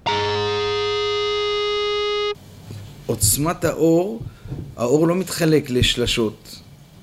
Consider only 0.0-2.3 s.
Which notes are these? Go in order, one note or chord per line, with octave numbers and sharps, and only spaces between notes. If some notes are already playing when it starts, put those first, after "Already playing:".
G#4 A#5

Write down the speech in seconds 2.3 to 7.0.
עוצמת האור, האור לא מתחלק לשלשות.